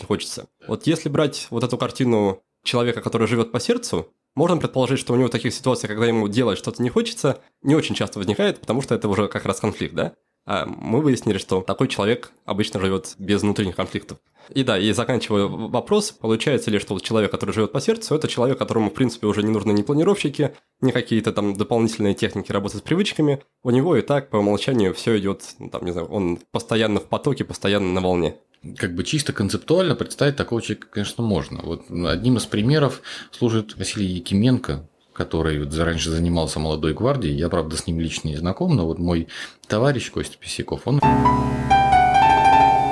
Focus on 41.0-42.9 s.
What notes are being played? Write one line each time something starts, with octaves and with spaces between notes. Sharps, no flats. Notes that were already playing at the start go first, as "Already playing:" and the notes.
C#2 B2 A5
B5
G5
F#5
G5
A5
G5
A5
G5
A5
G5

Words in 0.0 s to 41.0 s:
хочется. Вот если брать вот эту картину человека, который живет по сердцу, можно предположить, что у него таких ситуаций, когда ему делать что-то не хочется, не очень часто возникает, потому что это уже как раз конфликт, да? А мы выяснили, что такой человек обычно живет без внутренних конфликтов. И да, и заканчивая вопрос, получается ли, что человек, который живет по сердцу, это человек, которому, в принципе, уже не нужны ни планировщики, ни какие-то там дополнительные техники работы с привычками. У него и так по умолчанию все идет, ну, там, не знаю, он постоянно в потоке, постоянно на волне как бы чисто концептуально представить такого человека, конечно, можно. Вот одним из примеров служит Василий Якименко, который вот раньше занимался молодой гвардией. Я, правда, с ним лично не знаком, но вот мой товарищ Костя Писяков, он